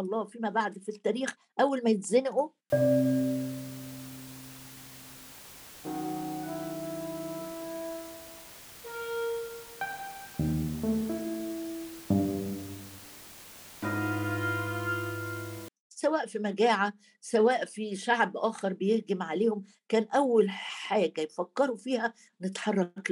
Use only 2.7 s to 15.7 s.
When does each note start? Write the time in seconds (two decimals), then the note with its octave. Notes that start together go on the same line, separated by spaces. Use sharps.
2.72 C3 D5
5.85 D#3 F#3 C#4 F#5
6.46 E4
8.85 A#4
9.81 G5
10.39 D#2
10.83 A3
11.09 E4
12.10 G2
13.82 G#2 E4 F4 B4 D#5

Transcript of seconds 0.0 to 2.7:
الله فيما بعد في التاريخ. أول ما يتزنقوا